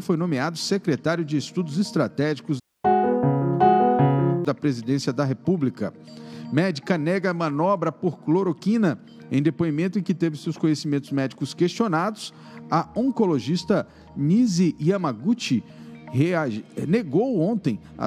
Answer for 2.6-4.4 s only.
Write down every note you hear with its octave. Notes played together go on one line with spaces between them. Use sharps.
G#3 F#4
B3
C#3
F3
G#3 F#4
B3
C#3
F3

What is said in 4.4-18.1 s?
da Presidência da República. Médica nega manobra por cloroquina. Em depoimento em que teve seus conhecimentos médicos questionados, a oncologista Nise Yamaguchi reage, negou ontem à